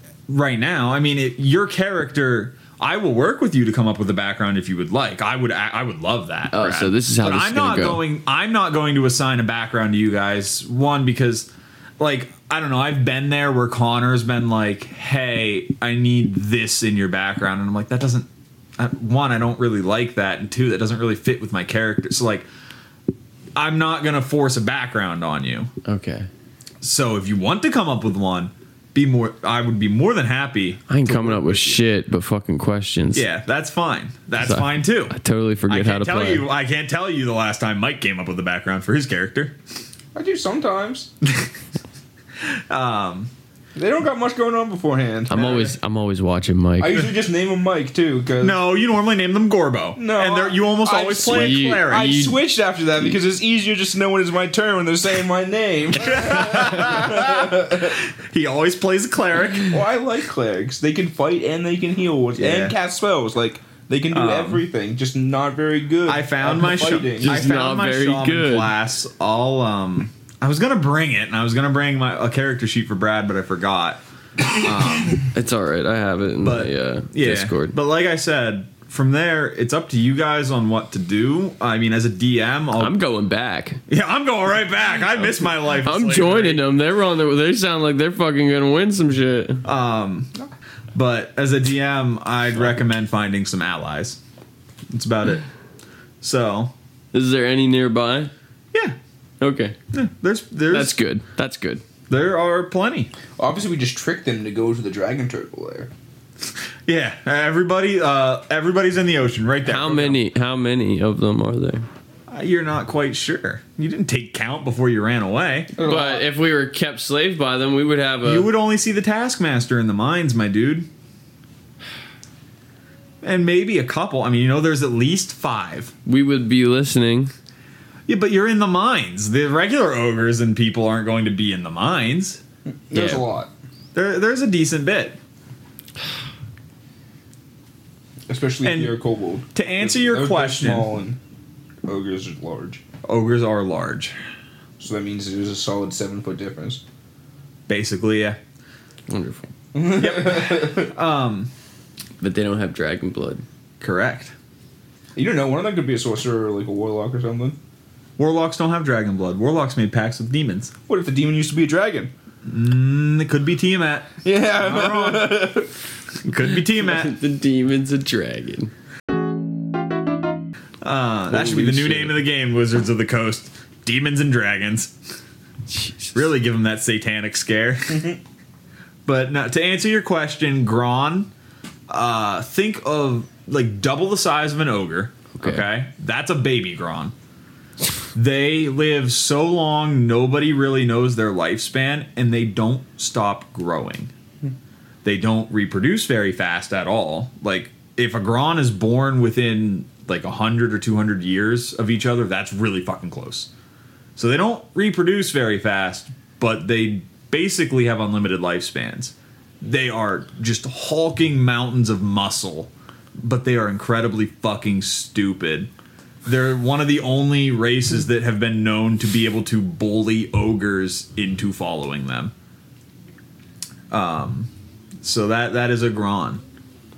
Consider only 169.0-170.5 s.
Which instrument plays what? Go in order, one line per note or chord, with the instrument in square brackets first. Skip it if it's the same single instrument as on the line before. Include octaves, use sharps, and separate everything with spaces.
[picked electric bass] E3 A3 C#4 [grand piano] F#4 G#4
[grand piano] F4 G4
E4 F#4
D4 E4
D#4 F4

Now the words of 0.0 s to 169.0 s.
right now. I mean, it, your character. I will work with you to come up with a background if you would like. I would. I would love that. Oh, Brad. so this is how But this I'm is not go. going. I'm not going to assign a background to you guys. One because, like, I don't know. I've been there where Connor's been like, "Hey, I need this in your background," and I'm like, that doesn't. uh, One, I don't really like that, and two, that doesn't really fit with my character. So like. I'm not gonna force a background on you. Okay. So if you want to come up with one, be more. I would be more than happy. I ain't coming up with you. shit, but fucking questions. Yeah, that's fine. That's So- fine too. I totally I forget how to tell play. you. I can't tell you the last time Mike came up with the background for his character. I do sometimes. Um, They don't got much going on beforehand. I'm always I'm always watching Mike. I usually just name him Mike too, because no, you normally name them Gorbo. No, and they're- you almost I always play swear- a cleric. I You- switched after that because it's easier just to know when it's my turn when they're saying my name. he always plays a cleric. well, I like clerics. They can fight and they can heal with, Yeah. and cast spells. Like they can do Um, everything, just not very good. I found at my sh- fighting. I Just found not my very shaman good. class. I'll um. I was gonna bring it, and I was gonna bring my a character sheet for Brad, but I forgot. it's all right. I have it in But the uh, yeah, Discord. But like I said, from there, it's up to you guys on what to do. I mean, as a DM, I'll, I'm going back. yeah, I'm going right back. I miss my life. I'm slavery. joining them. They're on the. They sound like they're fucking gonna win some shit. Um, but as a DM, I'd recommend finding some allies. That's about it. So Is there any nearby? yeah, Okay, yeah, there's there's that's good. That's good. there are plenty. Obviously, we just tricked them to go to the dragon turtle there. Yeah, everybody, uh, everybody's in the ocean right there. How many? How many of them are there? Uh, You're not quite sure. You didn't take count before you ran away. But if we were kept slave by them, we would have a. You would only see the taskmaster in the mines, my dude. And maybe a couple. I mean, you know, there's at least five. we would be listening. Yeah, but you're in the mines. The regular ogres and people aren't going to be in the mines. There's Yeah. a lot, There, there's a decent bit. especially And if you're a kobold. To answer your They're- they're question, small and ogres are large. ogres are large. So that means there's a solid seven foot difference. Basically, yeah. Wonderful. Um, But they don't have dragon blood. correct. You don't know. One of them could be a sorcerer or like a warlock or something. Warlocks don't have dragon blood. Warlocks made pacts with demons. What if the demon used to be a dragon? Mm, it could be Tiamat. Yeah. Not wrong. Could be Tiamat. the demon's a dragon.